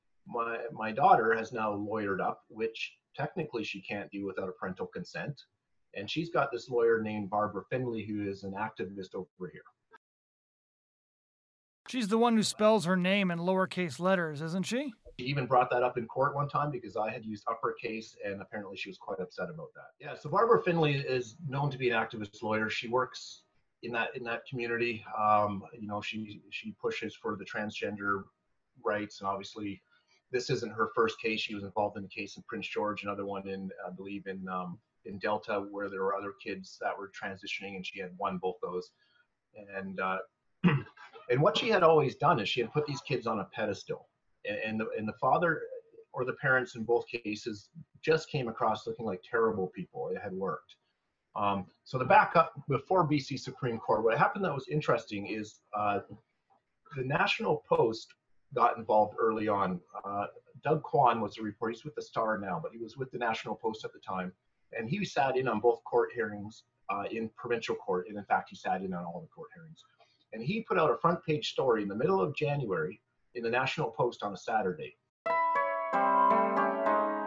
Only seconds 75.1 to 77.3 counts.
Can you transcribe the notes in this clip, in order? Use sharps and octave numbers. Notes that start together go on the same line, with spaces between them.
E5 B5
C#5
G3 C4 C5
G3 A3
C#4 G4 C#5
G#3 D#4